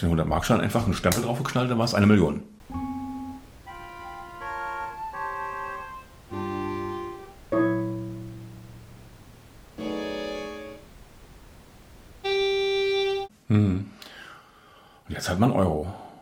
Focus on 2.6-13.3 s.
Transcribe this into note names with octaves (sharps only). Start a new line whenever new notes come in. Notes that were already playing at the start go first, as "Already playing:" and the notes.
F2 B3 C4 G#5 C#6
F4 G5 B5
A#4 C#5 A5
G4 C5 C#5
G2 D4 F4 G4 A5
A#2 F#3 E4 C#5 D#6
F#2 A3 B3 D#4 G#4 C#5 D5
G4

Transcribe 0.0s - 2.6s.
den 100 Markschein einfach einen Stempel draufgeknallt, da war es eine Million.